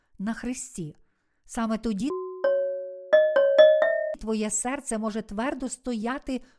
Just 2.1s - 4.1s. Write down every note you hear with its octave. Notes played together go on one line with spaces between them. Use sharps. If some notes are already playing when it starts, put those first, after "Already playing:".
Already playing: F#4
C#5
D#5
C#5
D#5
E5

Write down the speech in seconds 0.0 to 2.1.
на Христі. Саме тоді